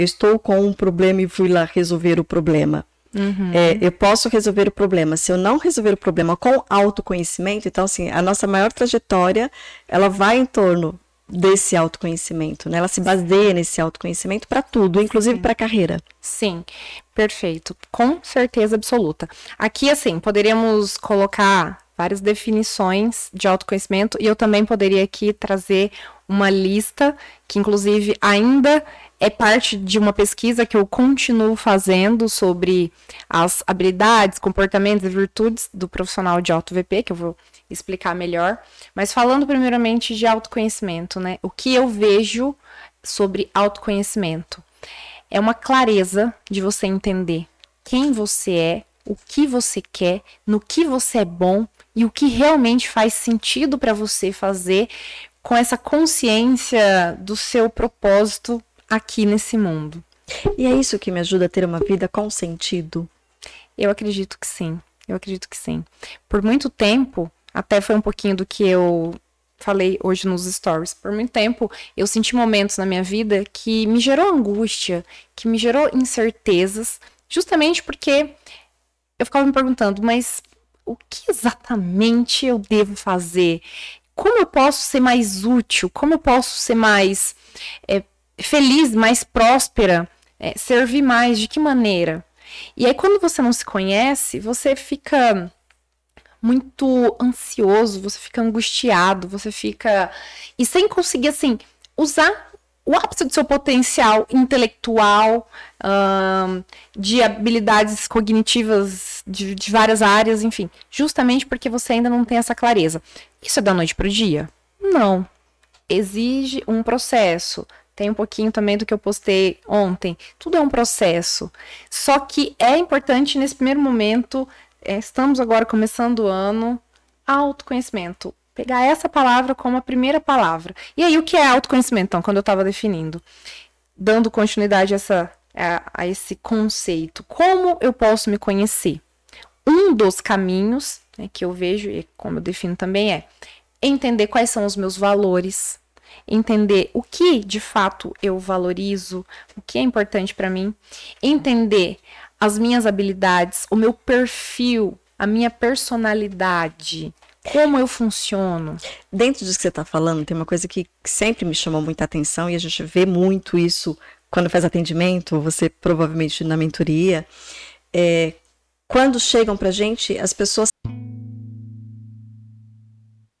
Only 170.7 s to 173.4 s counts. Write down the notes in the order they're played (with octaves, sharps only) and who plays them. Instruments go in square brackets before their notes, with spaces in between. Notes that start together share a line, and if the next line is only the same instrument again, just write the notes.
[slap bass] A2 B3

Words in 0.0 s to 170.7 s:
estou com um problema e fui lá resolver o problema. Uhum. É, eu posso resolver o problema. Se eu não resolver o problema com autoconhecimento, então, assim, a nossa maior trajetória, ela vai em torno desse autoconhecimento, né? Ela se baseia nesse autoconhecimento para tudo, inclusive para a carreira. Sim, perfeito, com certeza absoluta. Aqui, assim, poderíamos colocar várias definições de autoconhecimento e eu também poderia aqui trazer uma lista que, inclusive, ainda é parte de uma pesquisa que eu continuo fazendo sobre as habilidades, comportamentos e virtudes do profissional de auto VP, que eu vou explicar melhor. Mas falando primeiramente de autoconhecimento, né? O que eu vejo sobre autoconhecimento é uma clareza de você entender quem você é, o que você quer, no que você é bom e o que realmente faz sentido para você fazer com essa consciência do seu propósito aqui nesse mundo. E é isso que me ajuda a ter uma vida com sentido? Eu acredito que sim. Eu acredito que sim. Por muito tempo, até foi um pouquinho do que eu falei hoje nos stories. Por muito tempo, eu senti momentos na minha vida que me gerou angústia, que me gerou incertezas, justamente porque eu ficava me perguntando, mas o que exatamente eu devo fazer? Como eu posso ser mais útil? Como eu posso ser mais é, feliz, mais próspera, é, servir mais, de que maneira? E aí, quando você não se conhece, você fica muito ansioso, você fica angustiado, você fica. E sem conseguir, assim, usar o ápice do seu potencial intelectual, de habilidades cognitivas de, de várias áreas, enfim, justamente porque você ainda não tem essa clareza. Isso é da noite para o dia? Não. Exige um processo, tem um pouquinho também do que eu postei ontem. Tudo é um processo. Só que é importante nesse primeiro momento, é, estamos agora começando o ano, autoconhecimento. Pegar essa palavra como a primeira palavra. E aí, o que é autoconhecimento? Então, quando eu estava definindo, dando continuidade a, essa, a, a esse conceito, como eu posso me conhecer? Um dos caminhos né, que eu vejo, e como eu defino também, é entender quais são os meus valores, entender o que de fato eu valorizo, o que é importante para mim, entender as minhas habilidades, o meu perfil, a minha personalidade, como eu funciono. Dentro disso que você está falando, tem uma coisa que sempre me chamou muita atenção e a gente vê muito isso quando faz atendimento, você provavelmente na mentoria. É, quando chegam para gente, as pessoas